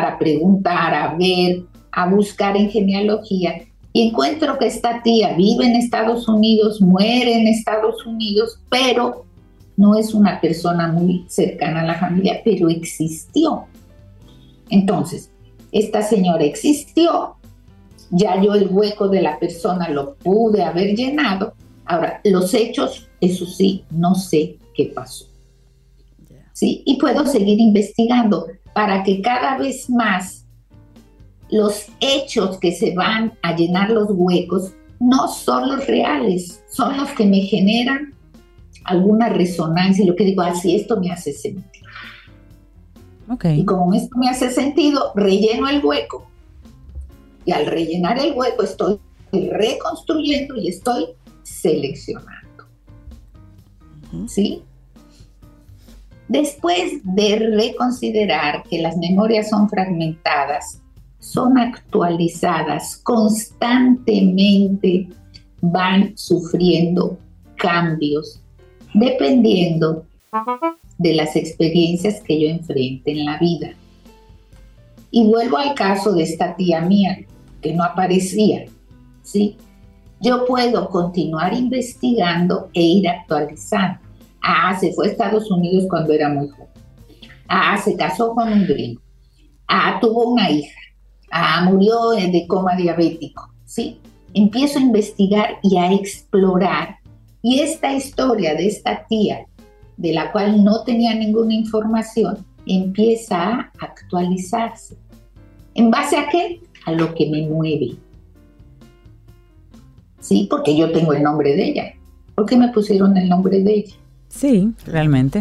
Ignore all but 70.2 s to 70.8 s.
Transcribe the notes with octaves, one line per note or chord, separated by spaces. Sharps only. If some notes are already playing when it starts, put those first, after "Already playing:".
A3
B3
E4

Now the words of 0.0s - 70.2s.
a preguntar, a ver, a buscar en genealogía y encuentro que esta tía vive en Estados Unidos, muere en Estados Unidos, pero no es una persona muy cercana a la familia, pero existió. Entonces, esta señora existió, ya yo el hueco de la persona lo pude haber llenado, ahora los hechos, eso sí, no sé qué pasó. ¿Sí? Y puedo seguir investigando para que cada vez más los hechos que se van a llenar los huecos no son los reales, son los que me generan alguna resonancia, lo que digo, así esto me hace sentido. Y como esto me hace sentido, relleno el hueco. Y al rellenar el hueco estoy reconstruyendo y estoy seleccionando. ¿Sí? Después de reconsiderar que las memorias son fragmentadas, son actualizadas constantemente, van sufriendo cambios dependiendo